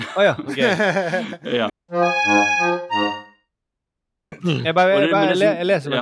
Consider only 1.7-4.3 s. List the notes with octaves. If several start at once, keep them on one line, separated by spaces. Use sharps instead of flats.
F3
G#5
G#2
F3
G#2 A#5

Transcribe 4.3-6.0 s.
Jeg, bare, jeg, bare, jeg leser om ja.